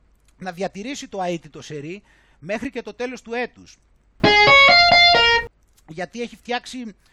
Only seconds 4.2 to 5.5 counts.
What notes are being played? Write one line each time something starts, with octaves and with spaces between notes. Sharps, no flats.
G#4
C#5
F5
F5
A#4